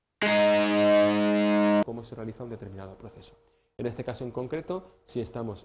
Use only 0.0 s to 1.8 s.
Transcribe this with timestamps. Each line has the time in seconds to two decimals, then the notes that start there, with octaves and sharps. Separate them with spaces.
0.23 G#3 D#4